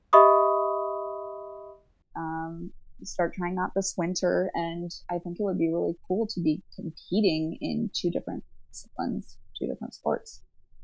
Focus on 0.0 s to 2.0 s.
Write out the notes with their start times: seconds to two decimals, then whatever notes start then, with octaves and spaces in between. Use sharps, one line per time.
0.13 G4 D#5 E5 B5 C#6 D#6